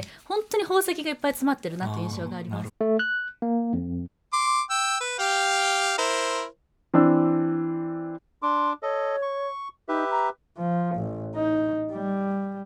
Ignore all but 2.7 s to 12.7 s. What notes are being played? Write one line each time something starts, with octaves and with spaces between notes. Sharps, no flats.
A3
F#6
A#3
F2
C6 D6
G5 E6
B4
G4 F5 G5
E4 A#4 C5
E3 C4 D4 E6
D4 C6 D6
A4 C#5 D#5
C#6
D#4 G4 B4 E5
A#5
F3
A1
D#4
G3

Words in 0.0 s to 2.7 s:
て本当に宝石がいっぱい詰まってるなという印象があります。